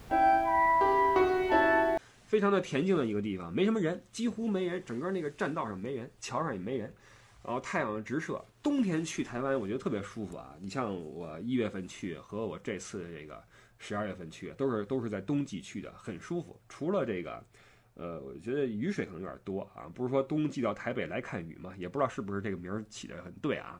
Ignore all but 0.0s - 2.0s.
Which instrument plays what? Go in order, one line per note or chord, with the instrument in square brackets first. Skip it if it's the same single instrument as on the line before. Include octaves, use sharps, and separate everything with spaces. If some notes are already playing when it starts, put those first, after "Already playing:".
[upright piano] E4 [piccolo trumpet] G5
[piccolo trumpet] B5
[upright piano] G4
F#4
[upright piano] E4 [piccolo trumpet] A5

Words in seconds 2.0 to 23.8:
非常的恬静的一个地方，没什么人，几乎没人，整个那个栈道上没人，桥上也没人，然后太阳直射。冬天去台湾，我觉得特别舒服啊！你像我一月份去和我这次这个十二月份去，都是都是在冬季去的，很舒服。除了这个，呃，我觉得雨水可能有点多啊，不是说冬季到台北来看雨嘛，也不知道是不是这个名儿起的很对啊。